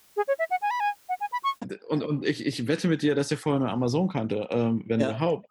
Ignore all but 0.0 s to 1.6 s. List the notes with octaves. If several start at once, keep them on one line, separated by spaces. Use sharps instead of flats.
G#4
C#5
E5
F#5
G#5
B5
G#5
F#5
G#5
B5
C#6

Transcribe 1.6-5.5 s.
und, und ich, ich wette mit dir, dass er vorher eine Amazon kannte, ähm, wenn ja. überhaupt.